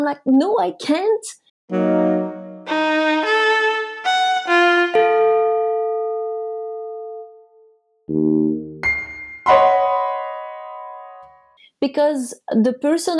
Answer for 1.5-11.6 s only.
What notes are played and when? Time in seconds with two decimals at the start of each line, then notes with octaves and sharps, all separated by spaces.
1.72 F#3 A#3 D#4
2.67 D#4
3.25 A4
4.05 F#5
4.48 F4
4.94 A4 F5
8.09 D#2
8.83 C7
9.46 C#5 D#5 F#5 B5 C6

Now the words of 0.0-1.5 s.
like, no, I can't